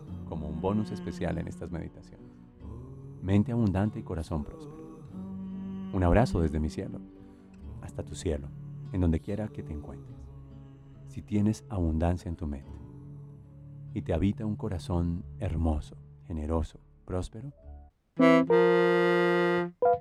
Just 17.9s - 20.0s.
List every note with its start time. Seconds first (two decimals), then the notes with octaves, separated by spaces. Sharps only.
18.19 E3 C4
18.50 F3 A#4
19.82 B4 F5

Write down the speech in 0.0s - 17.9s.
como un bonus especial en estas meditaciones. Mente abundante y corazón próspero. Un abrazo desde mi cielo hasta tu cielo, en donde quiera que te encuentres. Si tienes abundancia en tu mente y te habita un corazón hermoso, generoso, próspero,